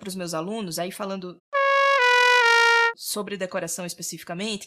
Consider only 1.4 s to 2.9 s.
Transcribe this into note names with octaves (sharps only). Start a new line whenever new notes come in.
C#5
B4
A#4